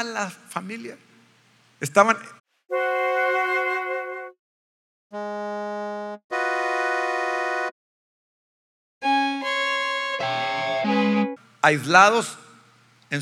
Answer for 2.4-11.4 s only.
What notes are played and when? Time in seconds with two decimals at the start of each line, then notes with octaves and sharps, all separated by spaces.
2.70 F#4 C5
5.13 G#3
6.31 F4 F#4 B4 D#5
9.02 C#4 G#5
9.43 C#5 C6
10.20 C#5 E5 G5
10.85 G#3 C#4 B4